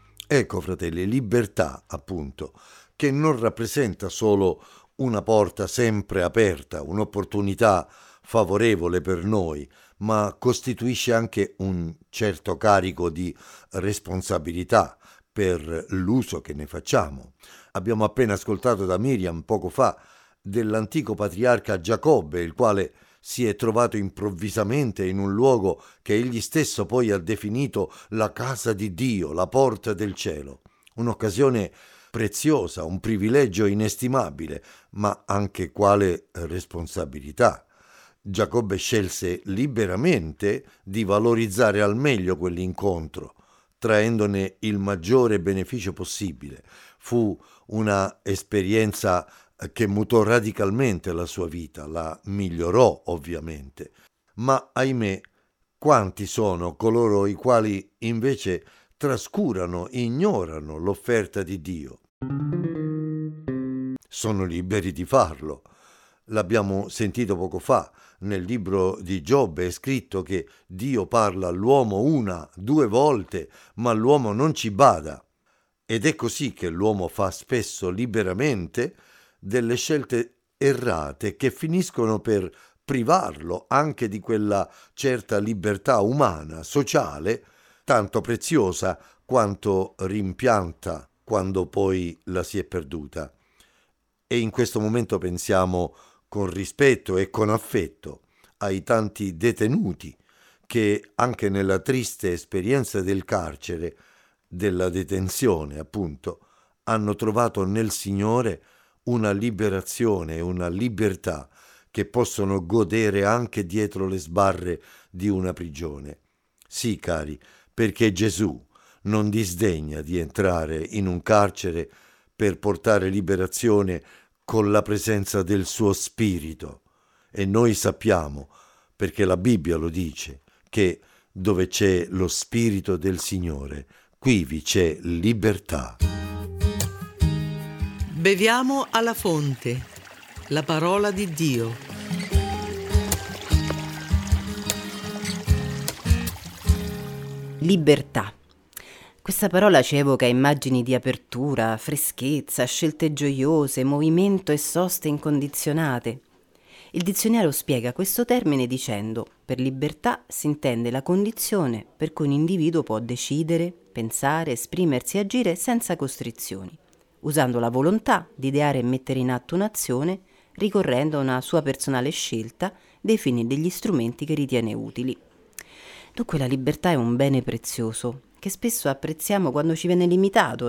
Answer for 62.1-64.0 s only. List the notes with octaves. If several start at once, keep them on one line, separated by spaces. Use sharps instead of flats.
C3
C#3
D3
F3
E3
D#3
C3